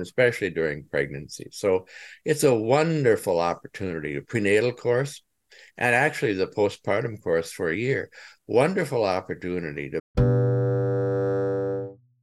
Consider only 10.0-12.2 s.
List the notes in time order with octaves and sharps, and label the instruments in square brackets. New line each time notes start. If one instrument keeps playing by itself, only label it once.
[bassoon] G2 [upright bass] B2